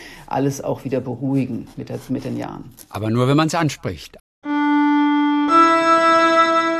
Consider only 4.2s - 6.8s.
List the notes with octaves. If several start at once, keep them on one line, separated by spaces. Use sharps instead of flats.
D4
E4 E6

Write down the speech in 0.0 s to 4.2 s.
alles auch wieder beruhigen mit, der, mit den Jahren. Aber nur, wenn man es anspricht.